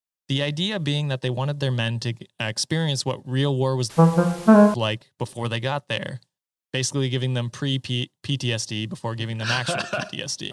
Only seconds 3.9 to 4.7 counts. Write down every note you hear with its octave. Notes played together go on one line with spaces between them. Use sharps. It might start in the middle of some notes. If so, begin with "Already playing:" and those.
E3
F3
A3
G#3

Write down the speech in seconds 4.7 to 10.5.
like before they got there, basically giving them pre PTSD before giving them actual PTSD.